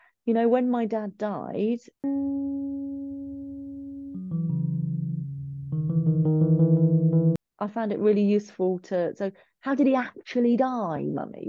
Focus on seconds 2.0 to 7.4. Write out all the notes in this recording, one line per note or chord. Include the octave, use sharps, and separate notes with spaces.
C#4
F#3
E3
C#3
D#3
E3
D#3
D#3
E3
E3
E3
E3